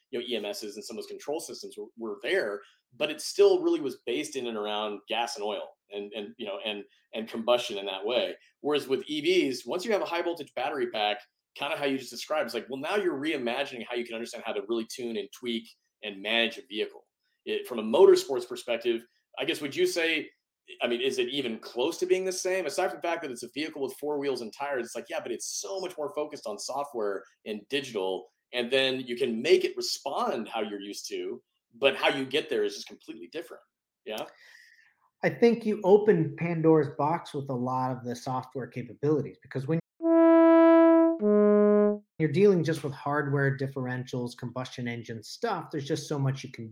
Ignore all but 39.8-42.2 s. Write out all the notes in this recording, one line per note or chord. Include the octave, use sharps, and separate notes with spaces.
E4
G#3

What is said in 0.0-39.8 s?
you know, EMSs and some of those control systems were, were there, but it still really was based in and around gas and oil and and you know and and combustion in that way. Whereas with EVs, once you have a high voltage battery pack, kind of how you just described, it's like, well, now you're reimagining how you can understand how to really tune and tweak and manage a vehicle. It, from a motorsports perspective, I guess would you say I mean, is it even close to being the same? Aside from the fact that it's a vehicle with four wheels and tires, it's like, yeah, but it's so much more focused on software and digital. And then you can make it respond how you're used to, but how you get there is just completely different. Yeah. I think you open Pandora's box with a lot of the software capabilities because when